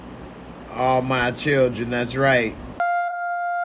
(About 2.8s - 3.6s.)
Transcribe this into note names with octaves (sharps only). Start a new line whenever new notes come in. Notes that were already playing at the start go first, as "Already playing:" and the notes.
Already playing: F5
F5